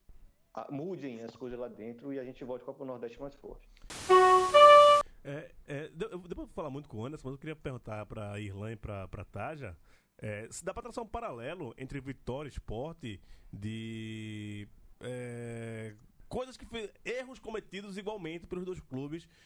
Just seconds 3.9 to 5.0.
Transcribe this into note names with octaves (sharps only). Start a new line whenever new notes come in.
F#4
D5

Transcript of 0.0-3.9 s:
mudem as coisas lá dentro e a gente volte para o Nordeste mais forte.